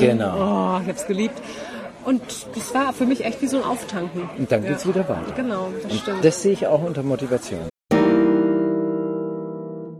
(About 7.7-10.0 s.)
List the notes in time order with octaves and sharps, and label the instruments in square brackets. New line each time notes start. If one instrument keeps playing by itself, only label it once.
[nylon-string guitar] E3 G3 A#3 D#4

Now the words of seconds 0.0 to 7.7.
Genau. Oh, ich habe es geliebt. Und das war für mich echt wie so ein Auftanken. Und dann ja. es wieder weiter. Genau, das und stimmt. Das sehe ich auch unter Motivation.